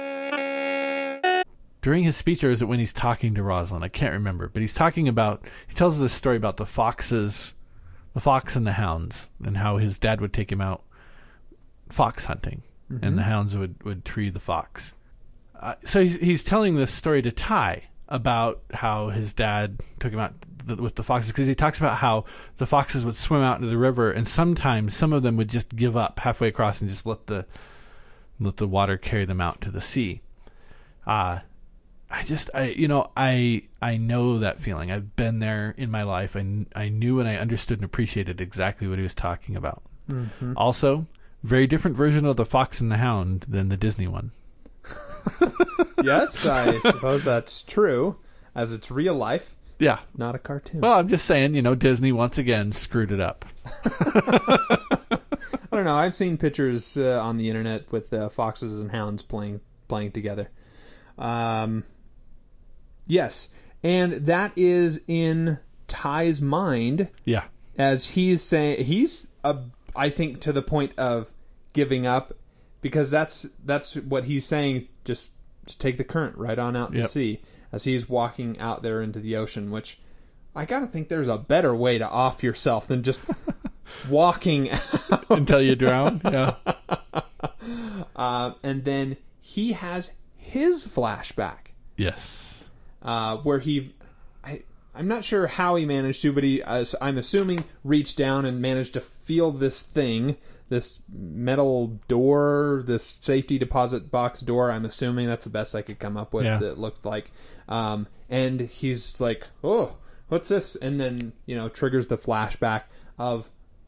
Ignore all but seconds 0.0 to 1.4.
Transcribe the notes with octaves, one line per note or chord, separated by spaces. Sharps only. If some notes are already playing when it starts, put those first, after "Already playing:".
Already playing: C#4
D4
C#4
F#4